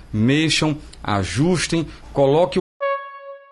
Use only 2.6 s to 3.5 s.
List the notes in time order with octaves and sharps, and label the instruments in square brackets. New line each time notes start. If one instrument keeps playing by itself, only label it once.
[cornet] C#5